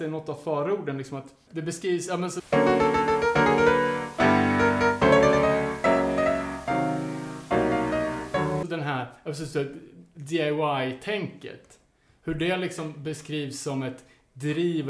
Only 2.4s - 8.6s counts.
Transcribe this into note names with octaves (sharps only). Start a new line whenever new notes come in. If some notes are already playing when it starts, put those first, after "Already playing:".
D3 F#3 A#3 C#4
F#4
A4
A4
A4
A#4
D3 F#3 A#3 A#4
G#4
A#4
B4
G2 D3 G3 B3 E4
A#4
A#4
D2 C#3 F#3 A3 C5
C#5
D5
D5
D#5
C#2 C#3 F#3 A#3 E5
D#5
E5
C3 D#3 F#3 F5
C2 B2 F#3 A#3 D#4 F5
F5
D#5
D#2 D3 F#3 C#5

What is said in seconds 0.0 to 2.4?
i något av förorden liksom att det beskrivs, ja men så